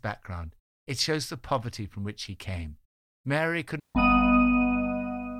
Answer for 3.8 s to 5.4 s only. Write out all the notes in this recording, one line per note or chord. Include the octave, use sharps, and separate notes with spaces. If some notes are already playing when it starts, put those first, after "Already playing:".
G1 B3 D#5 F#5 D#6 D#7